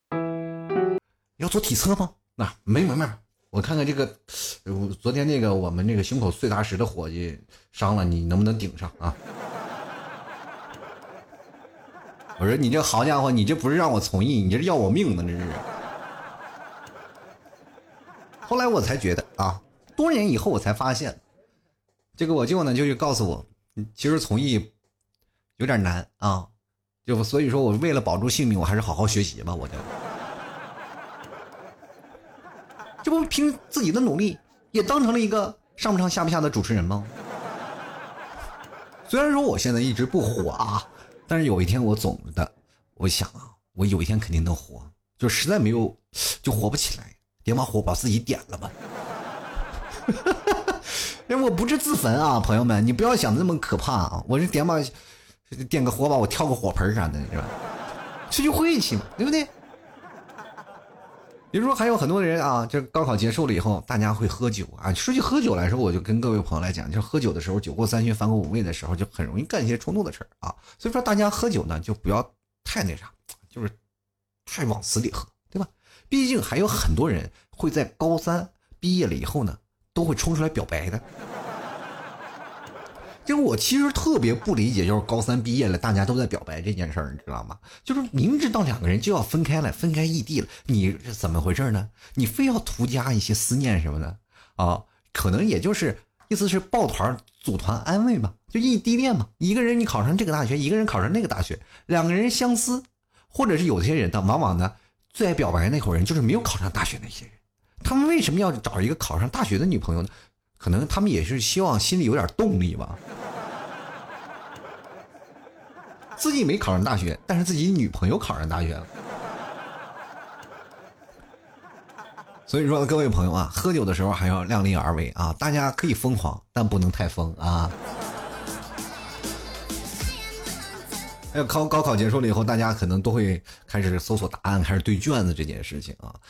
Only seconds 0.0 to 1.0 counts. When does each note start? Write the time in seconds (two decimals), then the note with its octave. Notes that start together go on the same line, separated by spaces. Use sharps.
0.12 E3 E4
0.69 G4
0.75 F#3 F#4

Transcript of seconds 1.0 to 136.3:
要做体测吗？那没没没，我看看这个，我昨天那个我们那个胸口碎大石的伙计伤了，你能不能顶上啊？我说你这好家伙，你这不是让我从艺，你这是要我命呢，这是。后来我才觉得啊，多年以后我才发现，这个我舅呢就就告诉我，其实从艺有点难啊，就所以说我为了保住性命，我还是好好学习吧，我就。这不凭自己的努力也当成了一个上不上下不下的主持人吗？虽然说我现在一直不火啊，但是有一天我总的，我想啊，我有一天肯定能火，就实在没有就火不起来。点把火把自己点了吧，因为我不是自焚啊，朋友们，你不要想的那么可怕啊！我是点把点个火把，我跳个火盆啥的，是吧？这就晦气嘛，对不对？比如说还有很多人啊，就高考结束了以后，大家会喝酒啊。说起喝酒来说，我就跟各位朋友来讲，就是喝酒的时候，酒过三巡，饭过五味的时候，就很容易干一些冲动的事儿啊。所以说，大家喝酒呢，就不要太那啥，就是太往死里喝。对吧毕竟还有很多人会在高三毕业了以后呢，都会冲出来表白的。就是我其实特别不理解，就是高三毕业了，大家都在表白这件事儿，你知道吗？就是明知道两个人就要分开了，分开异地了，你是怎么回事呢？你非要图加一些思念什么的啊？可能也就是意思是抱团组团安慰嘛，就异地恋嘛。一个人你考上这个大学，一个人考上那个大学，两个人相思，或者是有些人呢，往往呢。最爱表白那伙人就是没有考上大学那些人，他们为什么要找一个考上大学的女朋友呢？可能他们也是希望心里有点动力吧。自己没考上大学，但是自己女朋友考上大学了。所以说，各位朋友啊，喝酒的时候还要量力而为啊！大家可以疯狂，但不能太疯啊。还有高考结束了以后，大家可能都会开始搜索答案，开始对卷子这件事情啊。